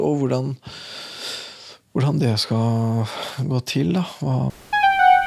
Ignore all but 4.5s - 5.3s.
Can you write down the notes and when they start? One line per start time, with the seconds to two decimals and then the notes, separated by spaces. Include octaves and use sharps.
4.73 G#5
4.83 G5
4.99 F#5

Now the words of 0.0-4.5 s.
Og hvordan, hvordan det skal gå til, da.